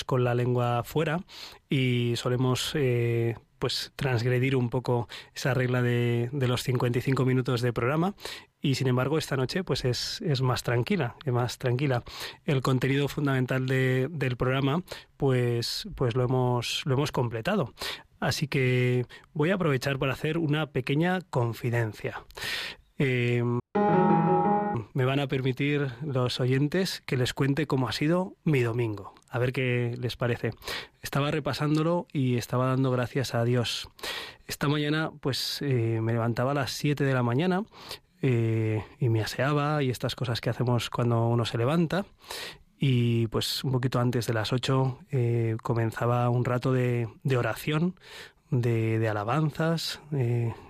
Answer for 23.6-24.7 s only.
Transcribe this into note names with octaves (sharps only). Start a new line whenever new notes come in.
G#3
E3
F#3
E3
F#3
G#3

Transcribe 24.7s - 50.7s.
me van a permitir los oyentes que les cuente cómo ha sido mi domingo. A ver qué les parece. Estaba repasándolo y estaba dando gracias a Dios. Esta mañana, pues eh, me levantaba a las 7 de la mañana eh, y me aseaba y estas cosas que hacemos cuando uno se levanta. Y pues un poquito antes de las 8 eh, comenzaba un rato de, oración, de, alabanzas, eh,